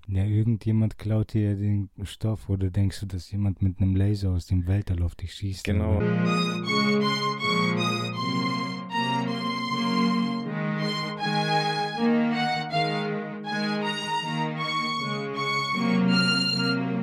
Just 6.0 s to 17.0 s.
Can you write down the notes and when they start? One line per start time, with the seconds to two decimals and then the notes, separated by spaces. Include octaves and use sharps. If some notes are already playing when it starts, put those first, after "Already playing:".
Already playing: A#2 F3 G#3
6.28 D#6
6.65 C#3 G#3 C#6
7.04 C6
7.42 A#2 F3 G#3 C#6
7.80 D#6
8.17 C3 F#3 A#3 C6
8.93 C3 F#3 A#3 A#5
9.31 C6
9.69 C#3 F#3 A#3
10.44 D#3 G#3
10.82 C6
11.20 D#3 G#3 G#5
11.96 D#3 A#3
12.34 F#5
12.72 D#3 G#3 F5
13.47 D#3 G#3 G#5
13.85 A#5
14.23 D#3 A#3
14.61 C#6
14.99 C#3 G#3
15.37 C#6
15.75 C3 F#3 A#3
16.13 F6
16.50 C3 F#3 A#3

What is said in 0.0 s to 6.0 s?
Ja, irgendjemand klaut dir den Stoff oder denkst du, dass jemand mit einem Laser aus dem Weltall auf dich schießt? Genau oder?